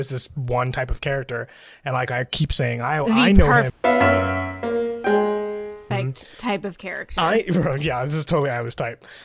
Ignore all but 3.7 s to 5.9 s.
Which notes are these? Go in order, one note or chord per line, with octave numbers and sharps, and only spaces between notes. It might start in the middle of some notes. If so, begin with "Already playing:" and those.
B3 E5 F5
F#2 E5 F6
A#3
G#3 G5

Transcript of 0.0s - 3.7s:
As this one type of character, and like I keep saying, I The I know him.